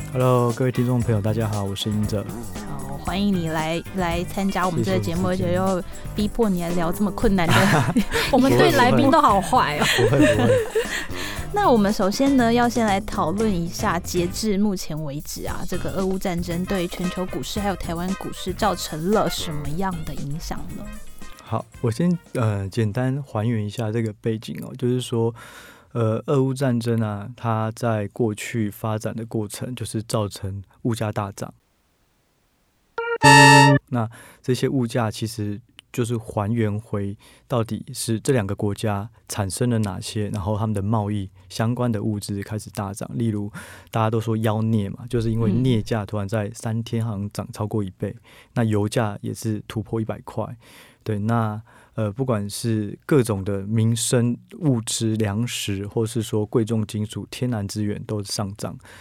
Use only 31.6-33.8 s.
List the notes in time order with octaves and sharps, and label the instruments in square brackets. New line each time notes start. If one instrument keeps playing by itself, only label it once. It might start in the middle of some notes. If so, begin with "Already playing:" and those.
[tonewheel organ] A#4
[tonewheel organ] C#3 D5 [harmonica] A4 A#5